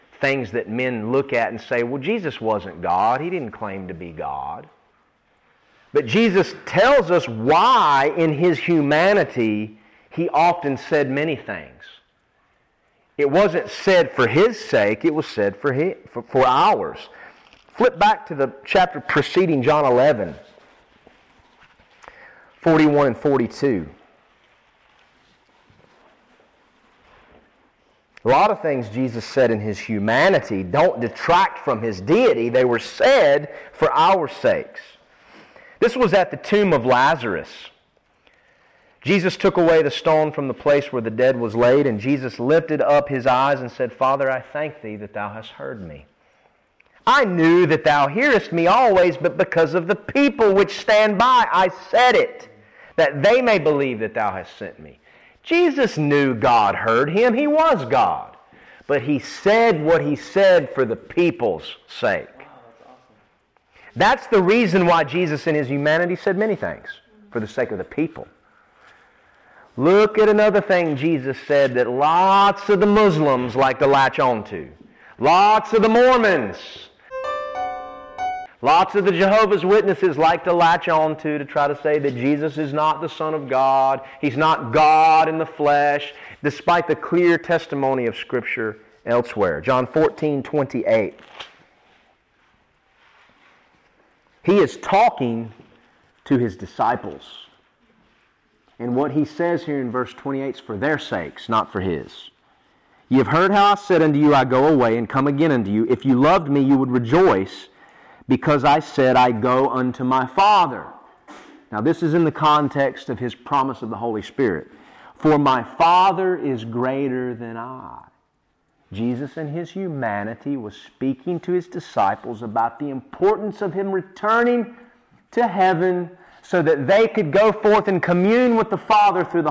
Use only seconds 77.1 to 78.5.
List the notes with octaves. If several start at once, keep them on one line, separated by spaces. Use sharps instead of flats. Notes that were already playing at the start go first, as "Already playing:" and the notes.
Already playing: C5
D5
F#5
F#5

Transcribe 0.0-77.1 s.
things that men look at and say, well, Jesus wasn't God. He didn't claim to be God. But Jesus tells us why, in his humanity, he often said many things. It wasn't said for his sake, it was said for, his, for, for ours. Flip back to the chapter preceding John 11, 41 and 42. A lot of things Jesus said in his humanity don't detract from his deity. They were said for our sakes. This was at the tomb of Lazarus. Jesus took away the stone from the place where the dead was laid, and Jesus lifted up his eyes and said, Father, I thank thee that thou hast heard me. I knew that thou hearest me always, but because of the people which stand by, I said it, that they may believe that thou hast sent me. Jesus knew God heard him. He was God. But he said what he said for the people's sake. That's the reason why Jesus in his humanity said many things for the sake of the people. Look at another thing Jesus said that lots of the Muslims like to latch onto. Lots of the Mormons,